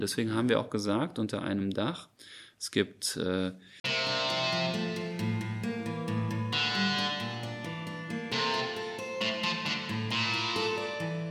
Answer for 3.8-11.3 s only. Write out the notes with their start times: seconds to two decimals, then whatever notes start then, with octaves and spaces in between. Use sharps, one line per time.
3.85 C3 A#3
4.07 D4
4.30 F3
4.52 F3
4.74 A3
4.96 F3
5.19 A2
5.41 A2
5.63 A#3
5.86 E3
6.08 A2
6.31 A2
6.53 A#2 D3
6.75 G3
6.98 D4
7.20 A#2
7.43 D4
7.64 E3
7.87 D4
8.10 A#3
8.31 C3 A4
8.54 F4
8.76 A4
8.99 C5
9.21 A2 A3
9.43 F3 A3
9.66 D3 A3
9.89 A2
10.10 A#2 E4
10.34 E4
10.56 A4
10.77 D5
11.00 E3